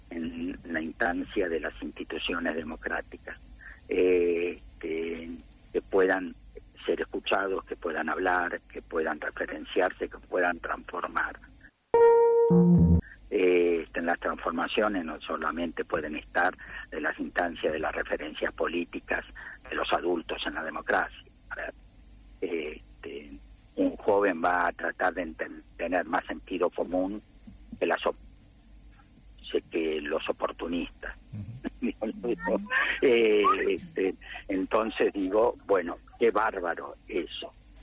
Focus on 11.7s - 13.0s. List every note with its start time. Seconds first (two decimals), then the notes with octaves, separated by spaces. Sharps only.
11.94 A#4
12.50 F3
12.78 E2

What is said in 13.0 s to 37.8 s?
Eh, en las transformaciones no solamente pueden estar de las instancias de las referencias políticas de los adultos en la democracia. Este, un joven va a tratar de tener más sentido común que las que los oportunistas. Eh, este, entonces digo, bueno, qué bárbaro eso.